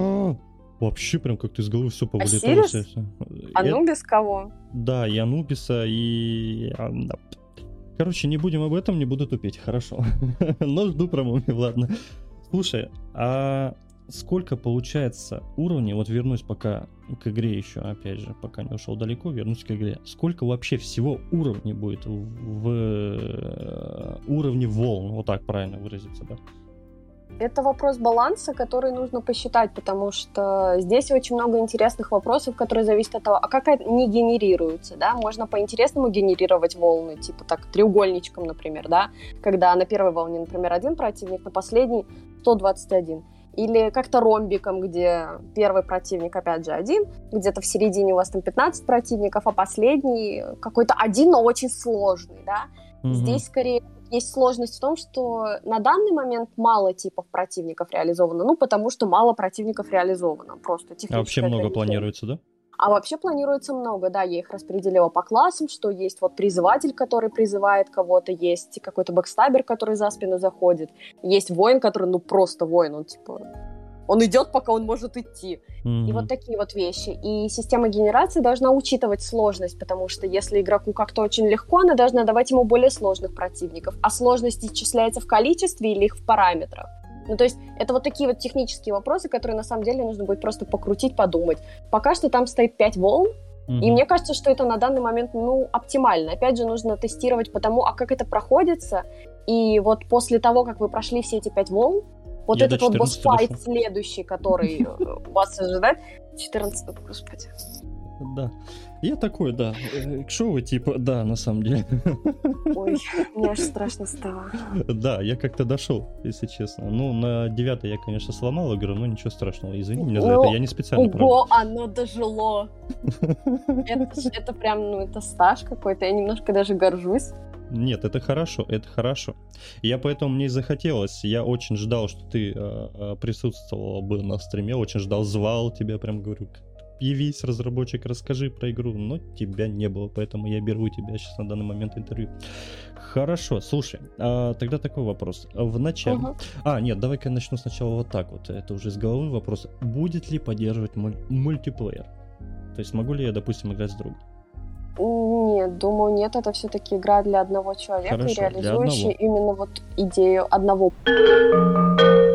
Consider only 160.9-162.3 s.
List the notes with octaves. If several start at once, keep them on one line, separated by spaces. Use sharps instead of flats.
C4 A#4
A4
C4 G#4 A#4
F3
F3
F3 A#4 C5